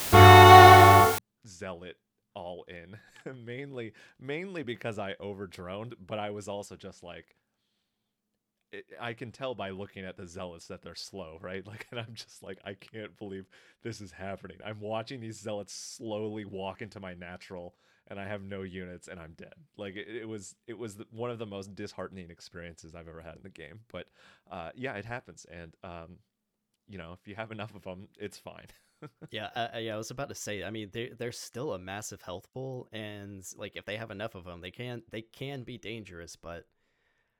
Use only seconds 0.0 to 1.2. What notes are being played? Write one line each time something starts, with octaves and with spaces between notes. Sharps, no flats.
G2 F#4 A4 F5 C#6